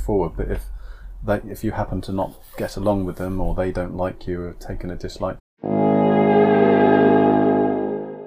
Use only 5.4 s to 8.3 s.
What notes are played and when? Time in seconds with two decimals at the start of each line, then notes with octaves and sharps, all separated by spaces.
5.63 G#1 A#3 G#4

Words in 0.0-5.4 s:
forward. But if they, if you happen to not get along with them, or they don't like you, or taken a dislike